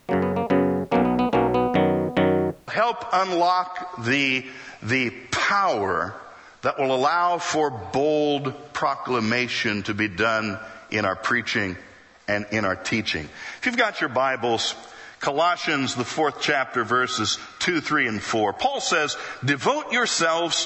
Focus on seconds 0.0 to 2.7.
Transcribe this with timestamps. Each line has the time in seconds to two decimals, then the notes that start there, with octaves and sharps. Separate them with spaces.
0.09 F#2 C#3 F#3 A#3
0.22 B3
0.36 A#3
0.50 F#2 C#3 F#3 B3
0.91 B1 B2 F#3 A#3 C#4
1.05 B3
1.19 B3
1.33 B1 B2 F#3 A#3 C#4
1.54 B3
1.74 F#2 D#3 F#3
2.17 F#2 D#3 F#3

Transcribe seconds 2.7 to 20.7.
help unlock the, the power that will allow for bold proclamation to be done in our preaching and in our teaching. If you've got your Bibles, Colossians, the fourth chapter, verses 2, 3, and 4. Paul says, devote yourselves